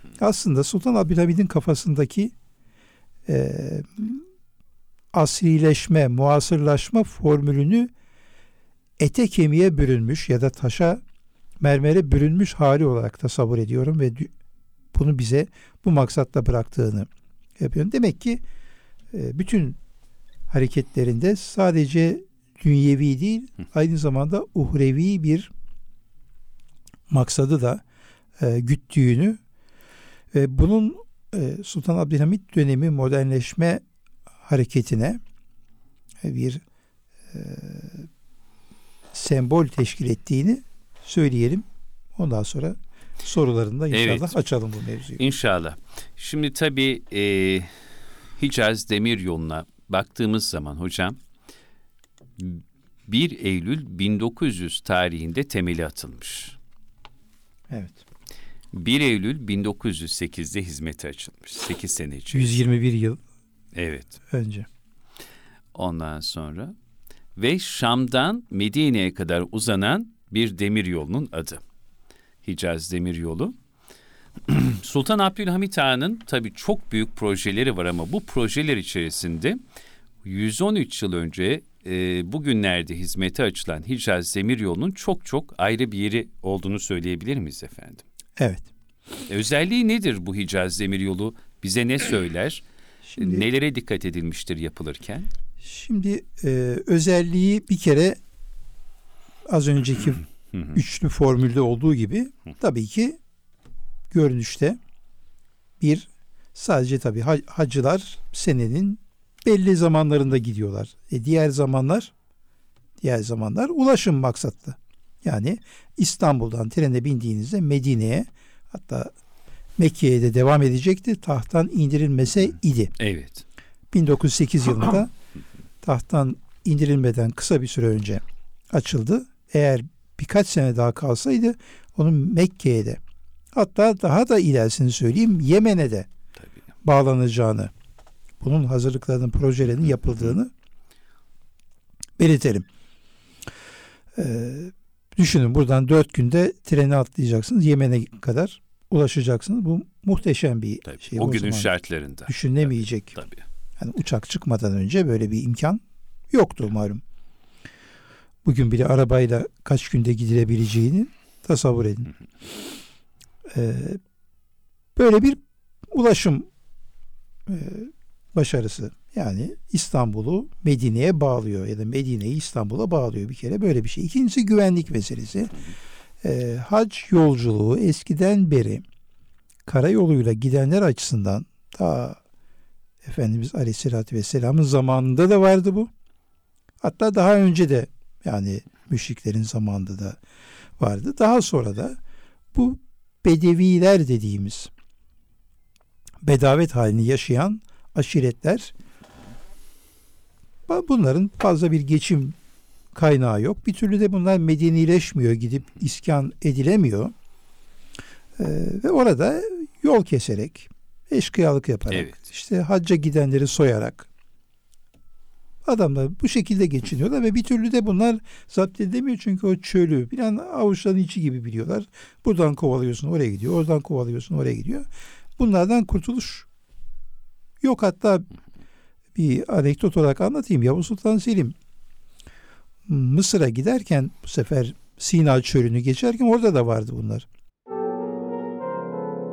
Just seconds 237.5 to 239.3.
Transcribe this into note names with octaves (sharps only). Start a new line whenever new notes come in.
A#2 F#3 B3 G4 A4
G#4 A#4
G#4 A#4
C#3 F3 G#3 B3 A#4 C5
A4 B4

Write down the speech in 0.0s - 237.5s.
aslında Sultan Abdülhamid'in kafasındaki e, asrileşme, muasırlaşma formülünü ete kemiğe bürünmüş ya da taşa mermere bürünmüş hali olarak tasavvur ediyorum ve bunu bize bu maksatla bıraktığını yapıyorum. Demek ki bütün hareketlerinde sadece dünyevi değil aynı zamanda uhrevi bir maksadı da e, güttüğünü ve bunun e, Sultan Abdülhamit dönemi modernleşme hareketine e, bir e, sembol teşkil ettiğini söyleyelim. Ondan sonra sorularında inşallah Evet. açalım bu mevzuyu. İnşallah. Şimdi tabii e, Hicaz Demir Yolu'na baktığımız zaman hocam 1 Eylül 1900 tarihinde temeli atılmış. Evet. 1 Eylül 1908'de hizmete açılmış. 8 sene içinde. 121 yıl Evet. önce. Ondan sonra ve Şam'dan Medine'ye kadar uzanan bir demir yolunun adı. Hicaz Demir Yolu. Sultan Abdülhamit Han'ın tabii çok büyük projeleri var ama bu projeler içerisinde 113 yıl önce e, bugünlerde hizmete açılan Hicaz Demir Yolu'nun çok çok ayrı bir yeri olduğunu söyleyebilir miyiz efendim? Evet. Özelliği nedir bu Hicaz Demir Yolu? Bize ne söyler? Şimdi, Nelere dikkat edilmiştir yapılırken? şimdi e, özelliği bir kere az önceki üçlü formülde olduğu gibi tabii ki görünüşte bir sadece tabii ha- hacılar senenin belli zamanlarında gidiyorlar. E diğer zamanlar diğer zamanlar ulaşım maksatlı. Yani İstanbul'dan trene bindiğinizde Medine'ye hatta Mekke'ye de devam edecekti. Tahttan indirilmese idi. Evet. 1908 yılında tahttan indirilmeden kısa bir süre önce açıldı. Eğer birkaç sene daha kalsaydı onun Mekke'ye de hatta daha da ilerisini söyleyeyim Yemen'e de Tabii. bağlanacağını bunun hazırlıklarının projelerinin yapıldığını belirtelim. Ee, düşünün buradan dört günde treni atlayacaksınız Yemen'e kadar ulaşacaksınız. Bu muhteşem bir Tabii. şey. o günün zaman şartlarında. düşünülemeyecek. Tabii. Yani uçak çıkmadan önce böyle bir imkan yoktu malum. Bugün bile arabayla kaç günde gidilebileceğini tasavvur edin. Ee, böyle bir ulaşım e, başarısı. Yani İstanbul'u Medine'ye bağlıyor ya da Medine'yi İstanbul'a bağlıyor bir kere böyle bir şey. İkincisi güvenlik meselesi. Ee, hac yolculuğu eskiden beri karayoluyla gidenler açısından ta Efendimiz Aleyhisselatü Vesselam'ın zamanında da vardı bu. Hatta daha önce de yani müşriklerin zamanında da vardı. Daha sonra da bu bedeviler dediğimiz bedavet halini yaşayan aşiretler bunların fazla bir geçim kaynağı yok. Bir türlü de bunlar medenileşmiyor, gidip iskan edilemiyor. Ee, ve orada yol keserek, eşkıyalık yaparak, Evet. işte hacca gidenleri soyarak adamlar bu şekilde geçiniyorlar ve bir türlü de bunlar zapt edemiyor çünkü o çölü bir an avuçların içi gibi biliyorlar. Buradan kovalıyorsun oraya gidiyor, oradan kovalıyorsun oraya gidiyor. Bunlardan kurtuluş yok hatta bir anekdot olarak anlatayım. Yavuz Sultan Selim Mısır'a giderken bu sefer Sina çölünü geçerken orada da vardı bunlar.